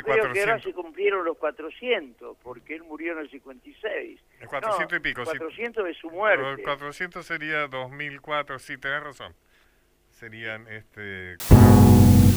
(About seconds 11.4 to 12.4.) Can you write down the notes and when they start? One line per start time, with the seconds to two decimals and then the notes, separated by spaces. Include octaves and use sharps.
11.51 F#1 G#2 B2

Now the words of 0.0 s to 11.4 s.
creo que ahora se cumplieron los 400, porque él murió en el 56. El 400 y pico, 400 de su muerte. 400 sería 2004, sí, tenés razón. Serían este